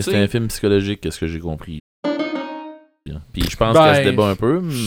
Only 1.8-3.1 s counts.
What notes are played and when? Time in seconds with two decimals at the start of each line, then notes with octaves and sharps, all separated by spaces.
2.04 D4 E4
2.19 D#4 F4
2.35 C#4 D#4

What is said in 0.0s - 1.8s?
c'était un film psychologique, qu'est-ce que j'ai compris.